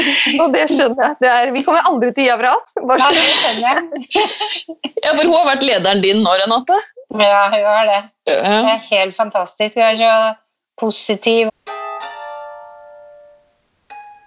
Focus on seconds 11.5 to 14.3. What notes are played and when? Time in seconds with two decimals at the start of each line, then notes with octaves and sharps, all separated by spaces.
11.67 G#4 E5 G5 A5
12.00 D5 F5 A5 A#5
13.90 G#5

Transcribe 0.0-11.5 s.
og det skjønner jeg. Det er, vi kommer aldri til å gi av oss. Ja, det skjønner jeg. Ja, for hun har vært lederen din nå, Renate. Ja, hun har det. Det er helt fantastisk. Hun er så positiv.